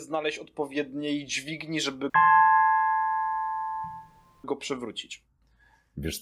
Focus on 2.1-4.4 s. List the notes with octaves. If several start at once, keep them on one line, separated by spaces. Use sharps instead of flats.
A5 C6 G#6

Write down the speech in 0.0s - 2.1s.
znaleźć odpowiedniej dźwigni, żeby